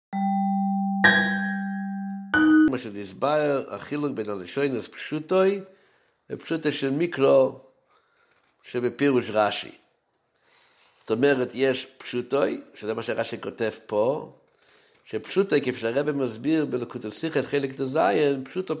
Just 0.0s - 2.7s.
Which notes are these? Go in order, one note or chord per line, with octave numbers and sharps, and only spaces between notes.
G3
G6 G#6 A#6
D#4 F#6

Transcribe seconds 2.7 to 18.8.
מה שנסבר, החילוק בין הלשוינס פשוטוי ופשוטו של מיקרו שבפירוש רש"י. זאת אומרת, יש פשוטוי, שזה מה שרש"י כותב פה, שפשוטוי, כפי שהרבא מסביר בלקוט השיחת חלק ט"ז, פשוטו